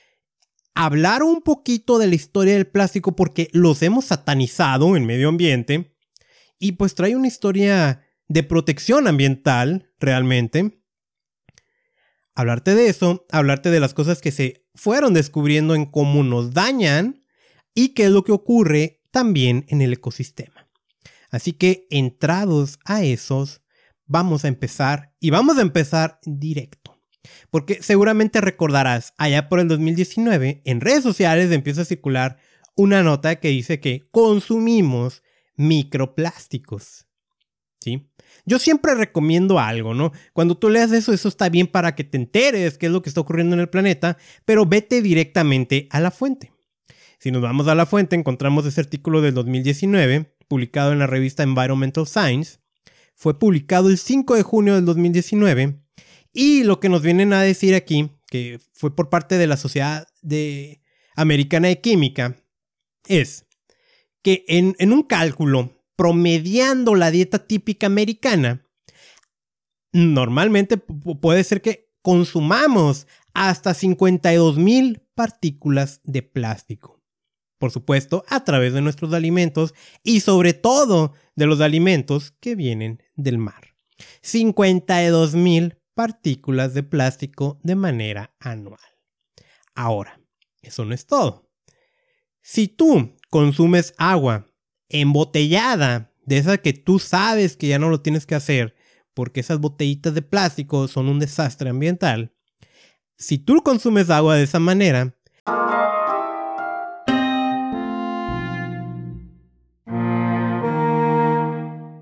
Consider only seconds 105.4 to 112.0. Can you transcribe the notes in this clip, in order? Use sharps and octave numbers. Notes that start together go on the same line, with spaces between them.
G#3 A#3 F4 A4
D#5 F5 A5 C#6
E4 G4 E5
F5
C3 C4 D#5
A3 F4
B1 F3
A#2 F3
D#3 A#3 A#4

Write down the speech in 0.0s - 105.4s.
Hablar un poquito de la historia del plástico porque los hemos satanizado en medio ambiente y pues trae una historia de protección ambiental realmente. Hablarte de eso, hablarte de las cosas que se fueron descubriendo en cómo nos dañan y qué es lo que ocurre también en el ecosistema. Así que entrados a esos, vamos a empezar y vamos a empezar directo. Porque seguramente recordarás, allá por el 2019, en redes sociales empieza a circular una nota que dice que consumimos microplásticos. ¿Sí? Yo siempre recomiendo algo, ¿no? Cuando tú leas eso, eso está bien para que te enteres qué es lo que está ocurriendo en el planeta, pero vete directamente a la fuente. Si nos vamos a la fuente, encontramos ese artículo del 2019 publicado en la revista Environmental Science. Fue publicado el 5 de junio del 2019 y lo que nos vienen a decir aquí, que fue por parte de la Sociedad de Americana de Química, es que en, en un cálculo promediando la dieta típica americana, normalmente puede ser que consumamos hasta 52 mil partículas de plástico por supuesto, a través de nuestros alimentos y sobre todo de los alimentos que vienen del mar. 52 mil partículas de plástico de manera anual. Ahora, eso no es todo. Si tú consumes agua embotellada, de esa que tú sabes que ya no lo tienes que hacer porque esas botellitas de plástico son un desastre ambiental, si tú consumes agua de esa manera,